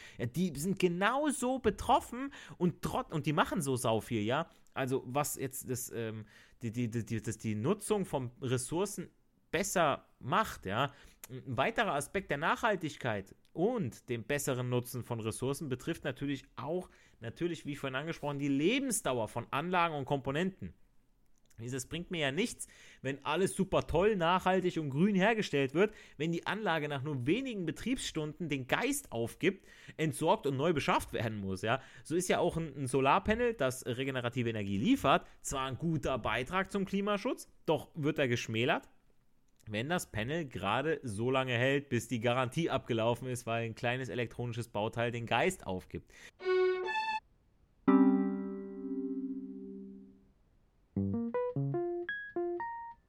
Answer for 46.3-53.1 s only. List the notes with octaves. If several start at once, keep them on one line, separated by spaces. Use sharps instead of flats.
F#4
A5
G3 C4 C#4 G4
G2
A#3
B4
C#3
F4
G#6
F4
A#5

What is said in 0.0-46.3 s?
Ja, die sind genauso betroffen und trot und die machen so sau viel, ja. Also was jetzt das, ähm, die, die, die, das, die Nutzung von Ressourcen besser macht, ja. Ein weiterer Aspekt der Nachhaltigkeit und dem besseren Nutzen von Ressourcen betrifft natürlich auch, natürlich wie vorhin angesprochen, die Lebensdauer von Anlagen und Komponenten. Dieses bringt mir ja nichts, wenn alles super toll, nachhaltig und grün hergestellt wird, wenn die Anlage nach nur wenigen Betriebsstunden den Geist aufgibt, entsorgt und neu beschafft werden muss. Ja? So ist ja auch ein, ein Solarpanel, das regenerative Energie liefert, zwar ein guter Beitrag zum Klimaschutz, doch wird er geschmälert wenn das Panel gerade so lange hält, bis die Garantie abgelaufen ist, weil ein kleines elektronisches Bauteil den Geist aufgibt.